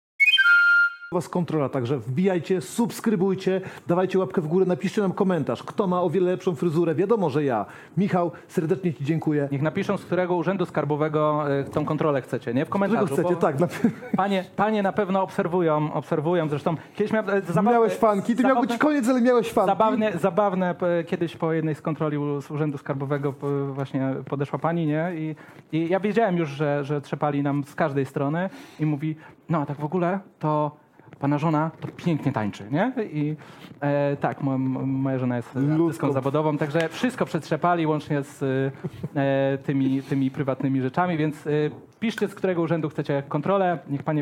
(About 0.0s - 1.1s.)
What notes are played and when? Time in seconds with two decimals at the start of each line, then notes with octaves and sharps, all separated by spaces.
0.20 C#7
0.26 D#7
0.32 G7
0.38 G6
0.44 F6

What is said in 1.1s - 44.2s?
Was kontrola. Także wbijajcie, subskrybujcie, dawajcie łapkę w górę, napiszcie nam komentarz. Kto ma o wiele lepszą fryzurę? Wiadomo, że ja. Michał, serdecznie Ci dziękuję. Niech napiszą, z którego urzędu skarbowego e, tą kontrolę chcecie, nie? W komentarzu. chcecie? bo Tak. Panie, panie na pewno obserwują, obserwują. Zresztą kiedyś miałem... e, Zabawne, Miałeś fanki, ty miał być koniec, ale miałeś fanki. Zabawne, zabawne, p- kiedyś po jednej z kontroli u- z Urzędu Skarbowego p- właśnie podeszła pani, nie? I, i ja wiedziałem już, że, że trzepali nam z każdej strony i mówi, no a tak w ogóle to pana żona to pięknie tańczy, nie? I e, tak, mo, mo- moja żona jest artystką Ludzką. zawodową, także wszystko przetrzepali łącznie z e, tymi, tymi prywatnymi rzeczami, więc e, piszcie, z którego urzędu chcecie kontrolę, niech panie